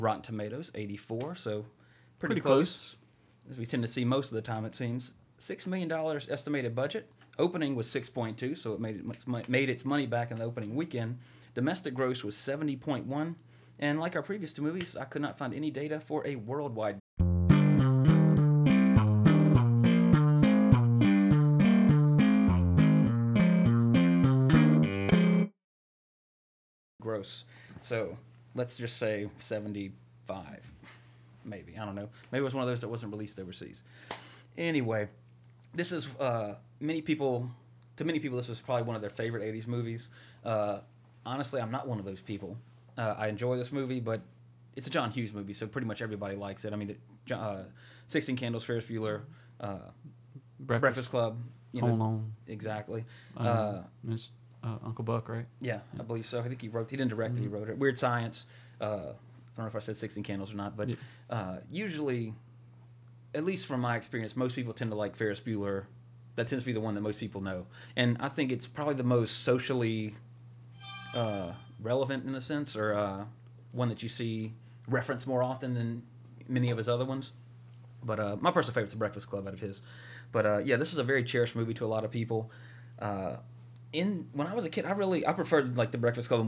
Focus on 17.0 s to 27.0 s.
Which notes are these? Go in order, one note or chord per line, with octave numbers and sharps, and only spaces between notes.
F2
D3 G3 D4
C3
D#3 G3
D3
G3 C4
G#2
D#3 G3 D4
A#2
F3 A#3
D3
G#3 C4
A#2
G3 D4
D3
G3 A#3
D3
G#3 C4
F2
D#3 G#3 C4
A#2
F3 G#3
A#2
F3 C4
C3
D#3 A#3 D4
G2
F3 G#3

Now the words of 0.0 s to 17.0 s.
Rotten Tomatoes, 84. So, pretty, Pretty close. As we tend to see most of the time, it seems. $6 million estimated budget. Opening was 6.2, so it made, it made its money back in the opening weekend. Domestic gross was 70.1. And like our previous two movies, I could not find any data for a worldwide